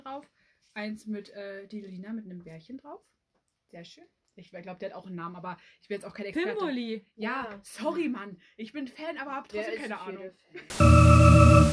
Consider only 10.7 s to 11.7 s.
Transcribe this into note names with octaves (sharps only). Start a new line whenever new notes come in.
E2 A#2 D#3 D5 E6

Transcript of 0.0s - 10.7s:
drauf, eins mit äh, Dilina mit einem Bärchen drauf. Sehr schön. Ich glaube, der hat auch einen Namen, aber ich bin jetzt auch kein Experte. Pimboli! Ja, Ja. sorry, Mann. Ich bin Fan, aber hab trotzdem keine Ahnung.